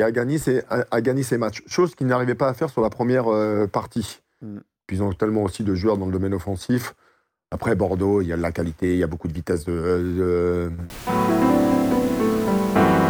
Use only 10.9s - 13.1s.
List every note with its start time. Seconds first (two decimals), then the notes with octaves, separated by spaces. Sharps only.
11.07 A2 F#3 B3
11.28 E4
11.42 C4
11.49 D4
11.71 C4
11.91 B3
12.20 A3
12.47 G3
12.75 F#2 E3 G3 A3 C4 F#4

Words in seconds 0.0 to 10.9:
à gagner ces, à, gagner ces matchs. Chose qu'ils n'arrivaient pas à faire sur la première euh, partie. Mm ils ont tellement aussi de joueurs dans le domaine offensif. Après, Bordeaux, il y a de la qualité, il y a beaucoup de vitesse de,